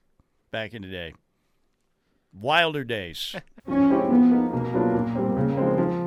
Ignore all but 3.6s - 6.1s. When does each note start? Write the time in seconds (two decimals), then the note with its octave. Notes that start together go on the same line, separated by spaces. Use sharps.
3.68 F3 C#4
3.90 G#3 C4 E4 G4
4.10 F3 B3
4.31 A#3 D#4
4.52 B2 A#3
4.74 F#3 B3 D4 F4
4.95 A#2
5.15 G3 C4
5.36 C#3 A#3
5.57 F3 G#3 C4
5.78 F3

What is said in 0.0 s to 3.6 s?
back in the day. Wilder days.